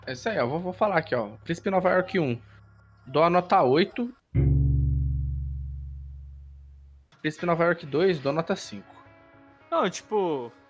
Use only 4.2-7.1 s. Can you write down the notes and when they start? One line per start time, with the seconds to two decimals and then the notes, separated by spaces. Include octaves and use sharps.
4.35 C#2 A#2 C#3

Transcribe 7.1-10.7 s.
Príncipe Nova York 2, dou a nota 5. Não, tipo,